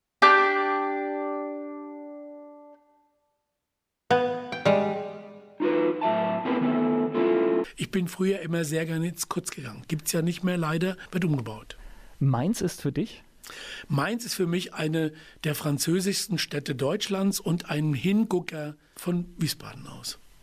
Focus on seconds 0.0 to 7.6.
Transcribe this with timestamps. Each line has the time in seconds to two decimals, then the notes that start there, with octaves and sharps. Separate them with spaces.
0.22 D4 G4 A5 G6
4.10 B3
4.52 G5
4.65 G3 G#3
5.60 D#4 F4 F#4 B4
6.01 A2 F#3 E5 A5
6.45 B3 C4 E4 G#4 A#4 B4
6.61 D#3 A3 B3 A4
7.14 A3 C#4 E4 F4 A4